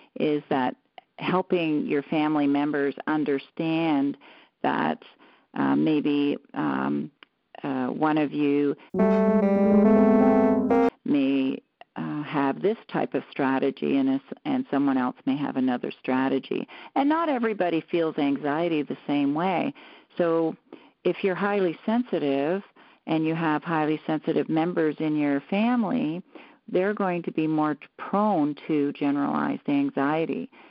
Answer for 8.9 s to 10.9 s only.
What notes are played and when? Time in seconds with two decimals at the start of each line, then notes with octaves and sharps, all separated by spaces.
8.94 F#3
8.99 G3 A3
9.28 G#3
9.42 G3
9.56 G#3
9.63 A3
9.71 G#3
9.84 A3 B3
9.96 C4
10.08 B3
10.21 C4
10.31 B3
10.70 A#3 C4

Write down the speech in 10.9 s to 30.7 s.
may uh, have this type of strategy and, and someone else may have another strategy. And not everybody feels anxiety the same way. So if you're highly sensitive and you have highly sensitive members in your family, they're going to be more prone to generalized anxiety.